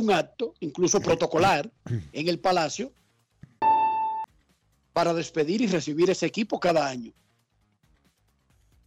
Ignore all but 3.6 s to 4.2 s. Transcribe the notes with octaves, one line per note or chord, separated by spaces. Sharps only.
A5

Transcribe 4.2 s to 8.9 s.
para despedir y recibir ese equipo cada año.